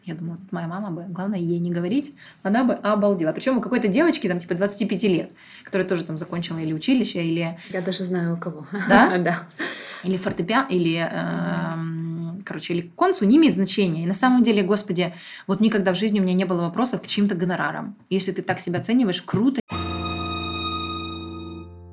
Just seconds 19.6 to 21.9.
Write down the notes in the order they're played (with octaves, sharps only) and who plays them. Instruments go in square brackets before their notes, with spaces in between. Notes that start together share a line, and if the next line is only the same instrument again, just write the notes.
[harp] F2 [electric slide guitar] F3 A#3 E4 [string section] D#6